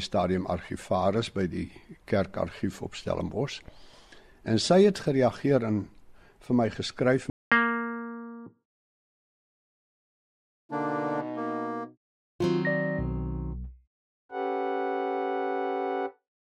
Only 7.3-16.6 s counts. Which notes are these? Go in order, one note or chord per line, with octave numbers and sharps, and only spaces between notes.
A#3
B2 D3 A#3 D4 D#4
A#3
D#3 F#3 C4 F4
D5 A#6
B1
C#4 G4 A4 B4 F#5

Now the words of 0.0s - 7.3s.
stadium argivaris by die kerkargief op Stellenbosch. En sy het gereageer en vir my geskryf